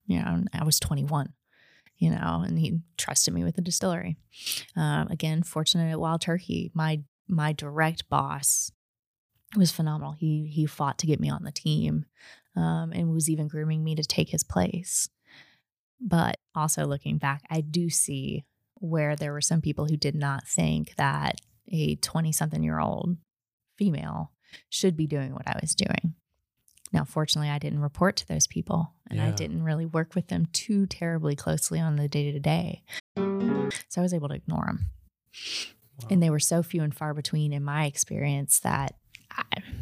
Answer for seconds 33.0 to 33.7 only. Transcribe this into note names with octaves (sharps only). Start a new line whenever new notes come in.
G3 A3
A#3
C#3
B3